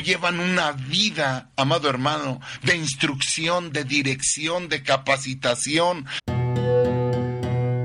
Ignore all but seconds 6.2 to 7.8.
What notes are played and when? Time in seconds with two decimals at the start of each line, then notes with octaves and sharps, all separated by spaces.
6.28 B2
6.56 B3
6.85 B2
7.13 B2
7.43 B2